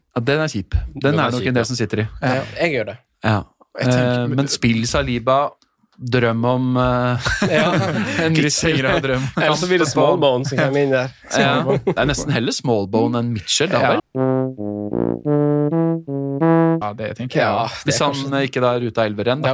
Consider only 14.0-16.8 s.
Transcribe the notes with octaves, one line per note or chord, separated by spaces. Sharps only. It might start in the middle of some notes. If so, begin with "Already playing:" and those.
C3
G#2
A#1
D3
E3
C#3
E3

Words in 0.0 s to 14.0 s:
Ja, den er kjip. Den Den er er nok kjip, en ja. del som sitter i. Ja, jeg gjør det. Ja. Jeg tenker- Eh, men spill Saliba, drøm om uh, en Henger drøm. Eller så blir det smallbone som kommer inn der. Ja, det er nesten heller smallbone enn Mitchell, da vel?